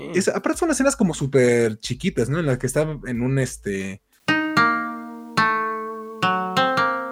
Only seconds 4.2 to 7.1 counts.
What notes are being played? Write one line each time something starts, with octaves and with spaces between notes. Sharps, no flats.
D#4
A#3
A3
F#3
C4
A#3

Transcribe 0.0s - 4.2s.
aparte son escenas como súper chiquitas, ¿no? En las que está en un este